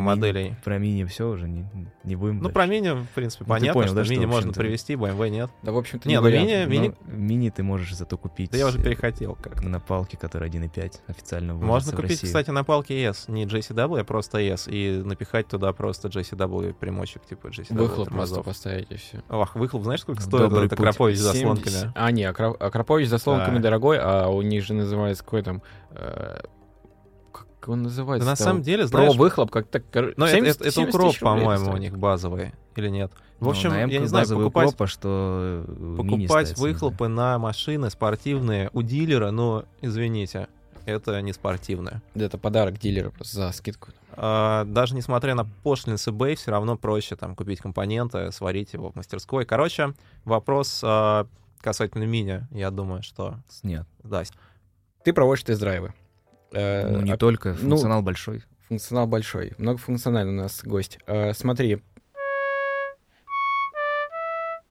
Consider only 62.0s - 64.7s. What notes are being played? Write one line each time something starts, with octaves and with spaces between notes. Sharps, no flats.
C#5
C#6
D5
E5